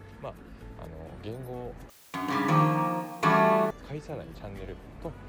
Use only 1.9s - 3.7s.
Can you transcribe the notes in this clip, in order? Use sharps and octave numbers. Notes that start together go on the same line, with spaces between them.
F#2
G#2 C#3 G3
D#3 F3 A#3
E3 G3 A3 C#4 F#4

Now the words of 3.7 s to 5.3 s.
介さないチャンネルと